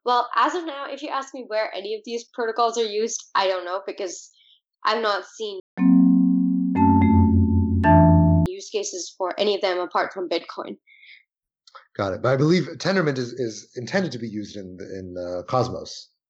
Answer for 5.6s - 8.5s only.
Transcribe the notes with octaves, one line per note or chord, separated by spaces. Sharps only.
F#3 A#3 C4
F#2 A3 C#4 A5
F2 A3
F2 E3 D4 E5 A5 A6